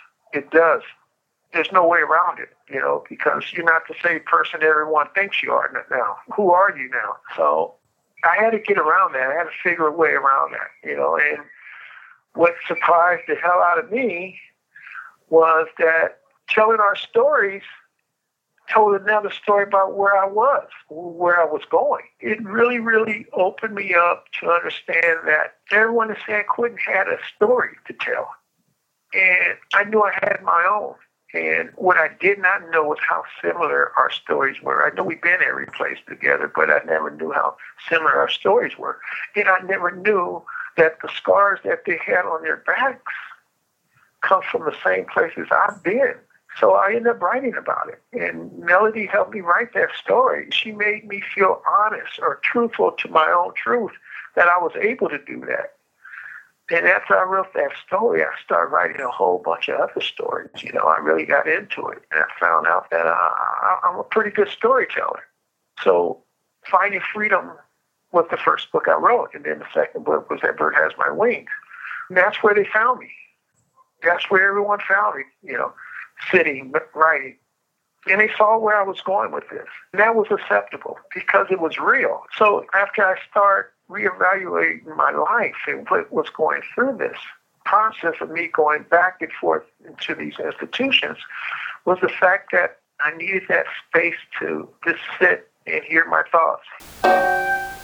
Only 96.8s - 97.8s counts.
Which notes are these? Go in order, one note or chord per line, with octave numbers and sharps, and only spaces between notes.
F#3 D#4 F#4 G5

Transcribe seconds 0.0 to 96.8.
it does. There's no way around it, you know, because you're not the same person everyone thinks you are now. Who are you now? So I had to get around that. I had to figure a way around that, you know, and what surprised the hell out of me was that telling our stories told another story about where I was, where I was going. It really, really opened me up to understand that everyone in San Quentin had a story to tell. And I knew I had my own. And what I did not know was how similar our stories were. I know we've been every place together, but I never knew how similar our stories were. And I never knew that the scars that they had on their backs come from the same places I've been. So I ended up writing about it. And Melody helped me write that story. She made me feel honest or truthful to my own truth that I was able to do that. And after I wrote that story, I started writing a whole bunch of other stories. You know, I really got into it. And I found out that uh, I, I'm a pretty good storyteller. So Finding Freedom was the first book I wrote. And then the second book was That Bird Has My Wings. And that's where they found me that's where everyone found me, you know, sitting, writing. And they saw where I was going with this. And that was acceptable because it was real. So after I start reevaluating my life and what was going through this process of me going back and forth into these institutions was the fact that I needed that space to just sit and hear my thoughts.